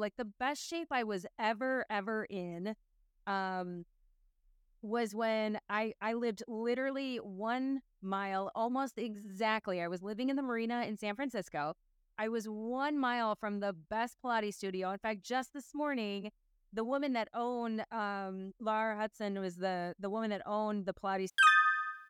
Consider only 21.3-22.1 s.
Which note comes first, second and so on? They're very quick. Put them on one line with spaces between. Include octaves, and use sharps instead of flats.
G6 D#6 A6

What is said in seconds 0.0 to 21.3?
Like the best shape I was ever, ever in um, was when I, I lived literally one mile, almost exactly. I was living in the marina in San Francisco. I was one mile from the best Pilates studio. In fact, just this morning, the woman that owned um, Laura Hudson was the the woman that owned the Pilates